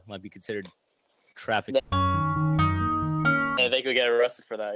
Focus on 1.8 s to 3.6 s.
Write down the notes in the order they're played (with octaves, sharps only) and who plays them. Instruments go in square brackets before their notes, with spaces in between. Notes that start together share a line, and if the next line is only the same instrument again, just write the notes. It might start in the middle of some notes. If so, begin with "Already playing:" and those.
[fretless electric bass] F#2 [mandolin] C#4
[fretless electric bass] D#3
D#3
[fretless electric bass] F#2 [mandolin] D#4
[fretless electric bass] A#3
D#3
[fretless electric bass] A#3 [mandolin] C#4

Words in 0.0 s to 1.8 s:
Might be considered trafficking.